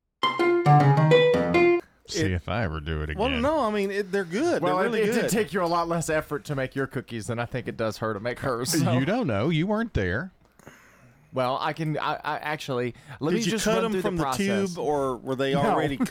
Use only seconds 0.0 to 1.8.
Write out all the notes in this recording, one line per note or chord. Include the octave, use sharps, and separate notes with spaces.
C6
F4
D3
C#3
D#3
B4
F2
F4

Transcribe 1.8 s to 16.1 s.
See it- if I ever do it again. well, no, I mean it, they're good. Well, they're it, really it good. did take you a lot less effort to make your cookies than I think it does her to make hers. so- You don't know. You weren't there. Well, I can. I, I actually let me Did you just cut run them from the, the, tube, or were they No, already cut?